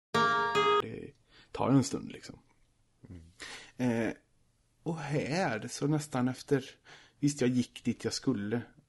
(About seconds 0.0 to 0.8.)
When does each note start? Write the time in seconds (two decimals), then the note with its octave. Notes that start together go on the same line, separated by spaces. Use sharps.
0.14 A#3
0.55 G#4